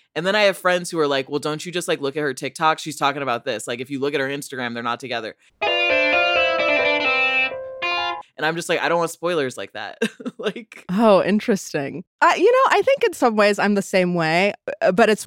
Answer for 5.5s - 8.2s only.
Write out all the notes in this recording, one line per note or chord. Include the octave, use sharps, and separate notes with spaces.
G#4 E5
F4 B4 D5
D4 C5 E5
F4 D5 F5
E4 C5 E5
E4 D5
D4 E5
C4 B4 D5
D4
D4
C4 B4
C5
F4
C6
G#5 B5